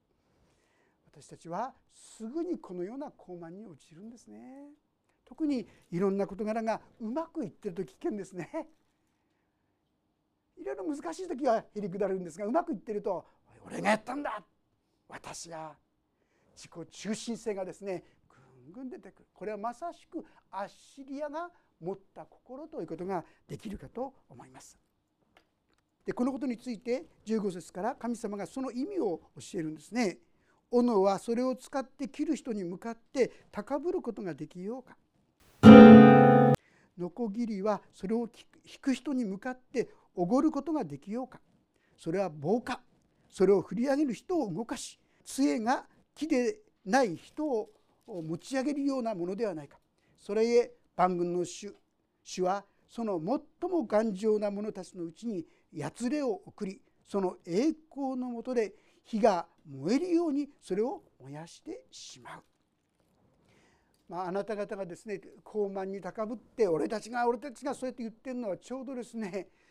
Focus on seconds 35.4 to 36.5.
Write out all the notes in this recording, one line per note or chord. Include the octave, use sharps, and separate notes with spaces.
C#3 A3 B3 C4 G5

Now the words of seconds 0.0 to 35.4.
私たちはすぐにこのような高慢に陥るんですね。特にいろんな事柄がうまくいってると危険ですねいろいろ難しい時はへりくだるんですがうまくいってると「俺がやったんだ!」私が自己中心性がですねぐんぐん出てくるこれはまさしくアッシリアが持った心ということができるかと思います。でこのことについて15節から神様がその意味を教えるんですね。斧はそれを使って切る人に向かって高ぶることができようか